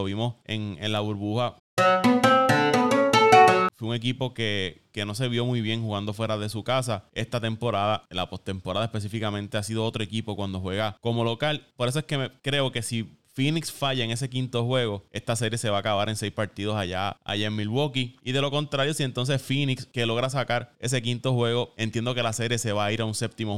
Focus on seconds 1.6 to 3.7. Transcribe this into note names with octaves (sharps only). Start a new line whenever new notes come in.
F#3
B3
C4
D3
B3
C#4
A4
F#4
F#3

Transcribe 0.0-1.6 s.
vimos en, en la burbuja,